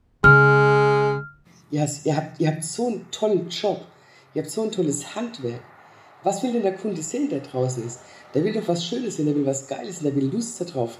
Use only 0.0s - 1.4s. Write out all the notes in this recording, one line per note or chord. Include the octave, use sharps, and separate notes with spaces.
C#3 G#3 F6